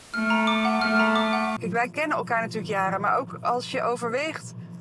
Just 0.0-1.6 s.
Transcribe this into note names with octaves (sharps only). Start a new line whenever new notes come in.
A3 F6
A#5
D6
F#5
A3 F6
A#5
D6
F#5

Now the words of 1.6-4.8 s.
Wij kennen elkaar natuurlijk jaren, maar ook als je overweegt